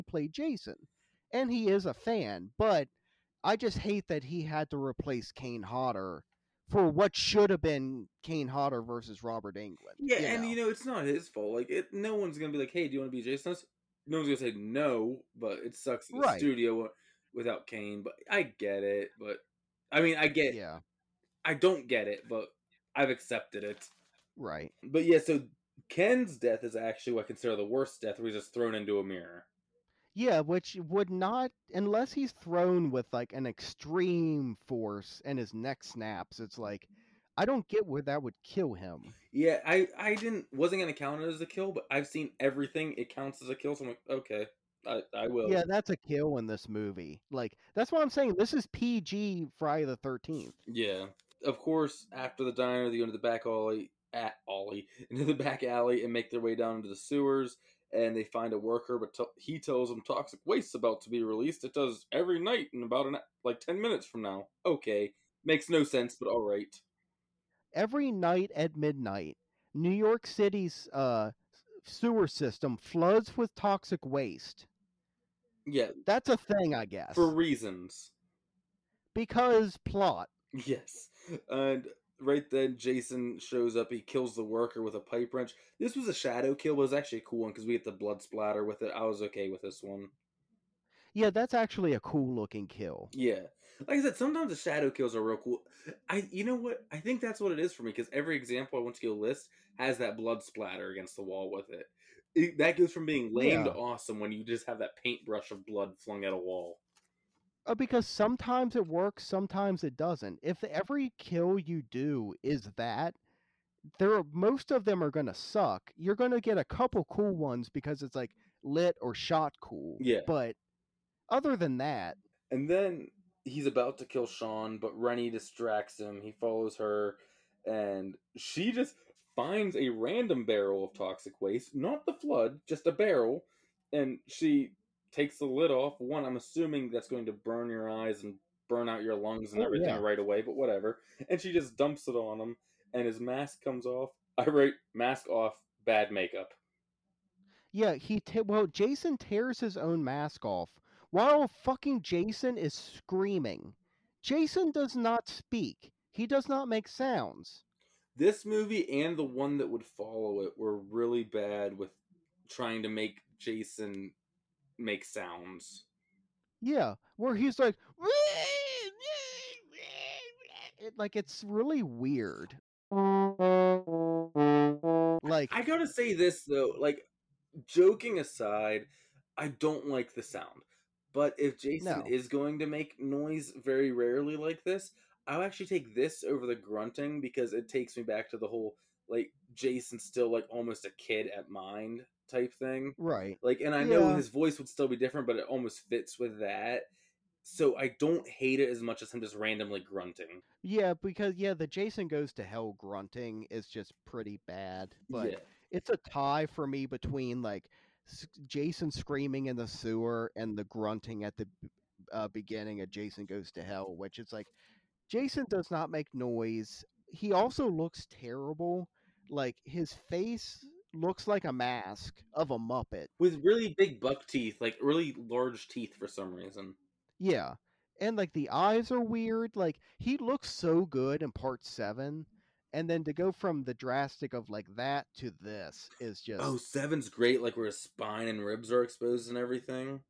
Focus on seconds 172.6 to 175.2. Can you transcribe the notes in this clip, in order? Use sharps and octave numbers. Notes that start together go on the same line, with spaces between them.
G3
F#3
E3
D3
E3